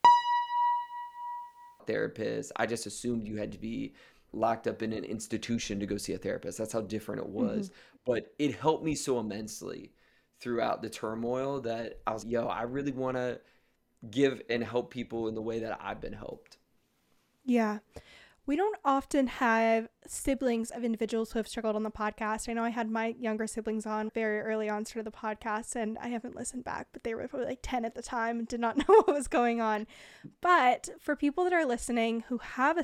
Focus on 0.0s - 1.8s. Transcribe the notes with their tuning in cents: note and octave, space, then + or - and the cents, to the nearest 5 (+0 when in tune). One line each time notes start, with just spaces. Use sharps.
B5 -45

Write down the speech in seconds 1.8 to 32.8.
therapist. I just assumed you had to be locked up in an institution to go see a therapist. That's how different it was. Mm-hmm. But it helped me so immensely throughout the turmoil that I was, yo, I really want to give and help people in the way that I've been helped. Yeah. We don't often have siblings of individuals who have struggled on the podcast. I know I had my younger siblings on very early on started the podcast and I haven't listened back, but they were probably like 10 at the time and did not know what was going on. But for people that are listening who have a